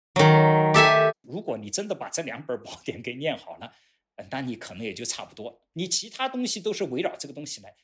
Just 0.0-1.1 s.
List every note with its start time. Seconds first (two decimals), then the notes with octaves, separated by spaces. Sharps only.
0.16 D#3 F#3
0.74 G4 A4 E5 G#5